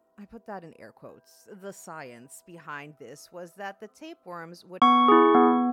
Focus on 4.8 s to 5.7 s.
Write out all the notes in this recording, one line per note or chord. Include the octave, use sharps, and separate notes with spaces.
B3 C#6
E4 G#4
B3